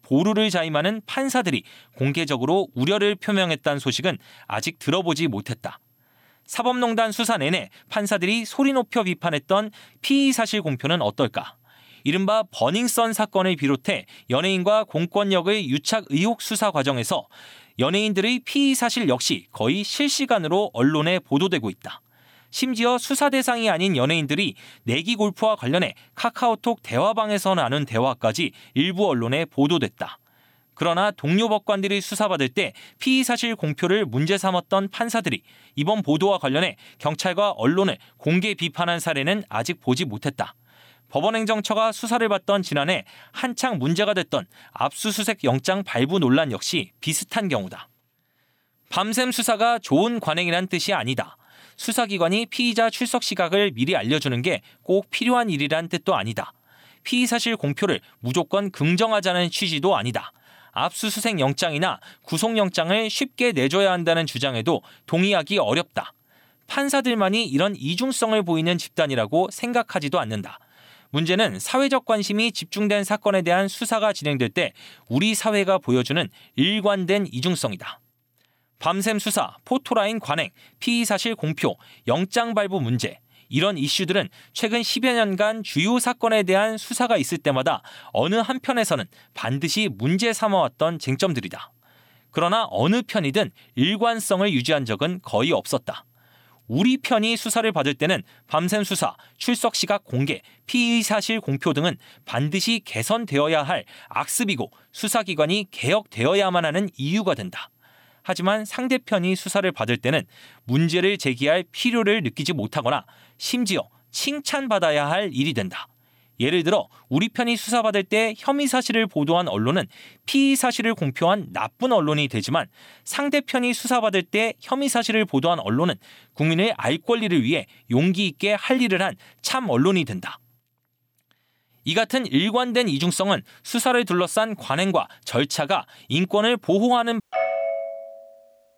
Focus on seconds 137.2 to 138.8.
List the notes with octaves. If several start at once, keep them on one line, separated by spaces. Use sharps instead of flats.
C#5 E5 F#5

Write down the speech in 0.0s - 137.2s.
보루를 자임하는 판사들이 공개적으로 우려를 표명했다는 소식은 아직 들어보지 못했다. 사법농단 수사 내내 판사들이 소리 높여 비판했던 피의 사실 공표는 어떨까? 이른바 버닝썬 사건을 비롯해 연예인과 공권력의 유착 의혹 수사 과정에서 연예인들의 피의 사실 역시 거의 실시간으로 언론에 보도되고 있다. 심지어 수사 대상이 아닌 연예인들이 내기 골프와 관련해 카카오톡 대화방에서 나눈 대화까지 일부 언론에 보도됐다. 그러나 동료 법관들이 수사받을 때 피의 사실 공표를 문제 삼았던 판사들이 이번 보도와 관련해 경찰과 언론을 공개 비판한 사례는 아직 보지 못했다. 법원행정처가 수사를 받던 지난해 한창 문제가 됐던 압수수색 영장 발부 논란 역시 비슷한 경우다. 밤샘 수사가 좋은 관행이란 뜻이 아니다. 수사기관이 피의자 출석 시각을 미리 알려주는 게꼭 필요한 일이란 뜻도 아니다. 피의 사실 공표를 무조건 긍정하자는 취지도 아니다. 압수수색 영장이나 구속영장을 쉽게 내줘야 한다는 주장에도 동의하기 어렵다. 판사들만이 이런 이중성을 보이는 집단이라고 생각하지도 않는다. 문제는 사회적 관심이 집중된 사건에 대한 수사가 진행될 때 우리 사회가 보여주는 일관된 이중성이다. 밤샘 수사, 포토라인 관행, 피의 사실 공표, 영장 발부 문제, 이런 이슈들은 최근 10여 년간 주요 사건에 대한 수사가 있을 때마다 어느 한편에서는 반드시 문제 삼아왔던 쟁점들이다. 그러나 어느 편이든 일관성을 유지한 적은 거의 없었다. 우리 편이 수사를 받을 때는 밤샘 수사, 출석 시각 공개, 피의 사실 공표 등은 반드시 개선되어야 할 악습이고 수사기관이 개혁되어야만 하는 이유가 된다. 하지만 상대편이 수사를 받을 때는 문제를 제기할 필요를 느끼지 못하거나 심지어 칭찬받아야 할 일이 된다. 예를 들어 우리 편이 수사받을 때 혐의 사실을 보도한 언론은 피의 사실을 공표한 나쁜 언론이 되지만 상대편이 수사받을 때 혐의 사실을 보도한 언론은 국민의 알 권리를 위해 용기 있게 할 일을 한참 언론이 된다. 이 같은 일관된 이중성은 수사를 둘러싼 관행과 절차가 인권을 보호하는